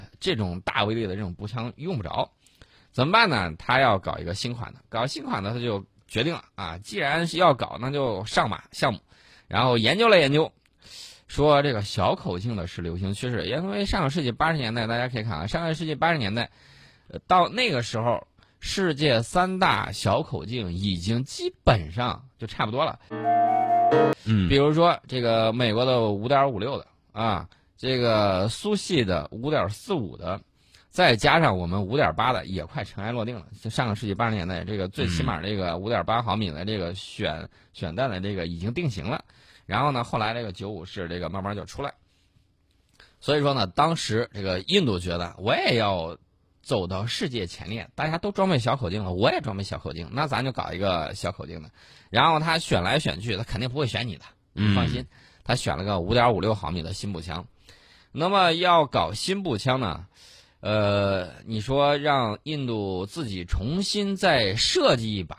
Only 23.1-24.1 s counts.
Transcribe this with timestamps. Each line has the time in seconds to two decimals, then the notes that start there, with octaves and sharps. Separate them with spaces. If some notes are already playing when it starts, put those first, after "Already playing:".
Already playing: A#2 A3 D#4
23.24 F5
23.46 F#5
23.68 F5
23.90 C#3 A3 D#4 A#4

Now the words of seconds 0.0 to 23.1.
这种大威力的这种步枪用不着，怎么办呢？他要搞一个新款的，搞新款的他就决定了啊，既然是要搞，那就上马项目，然后研究了研究。说这个小口径的是流行趋势，因为上个世纪八十年代，大家可以看啊，上个世纪八十年代，呃到那个时候，世界三大小口径已经基本上就差不多了。